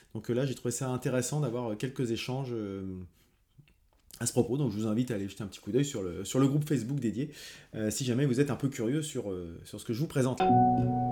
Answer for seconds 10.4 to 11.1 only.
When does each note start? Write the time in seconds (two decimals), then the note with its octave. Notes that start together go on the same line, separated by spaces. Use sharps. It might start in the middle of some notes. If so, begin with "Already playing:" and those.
Already playing: F#3 F#5
10.49 B2
10.78 B2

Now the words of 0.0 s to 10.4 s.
Donc là j'ai trouvé ça intéressant d'avoir quelques échanges à ce propos. Donc je vous invite à aller jeter un petit coup d'œil sur le, groupe Facebook dédié, euh, si jamais vous êtes un peu curieux sur, euh, ce que je vous présente